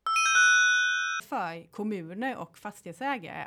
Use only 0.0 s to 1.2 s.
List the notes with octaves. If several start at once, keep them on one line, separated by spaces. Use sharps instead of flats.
E6
D#7
G6
F#6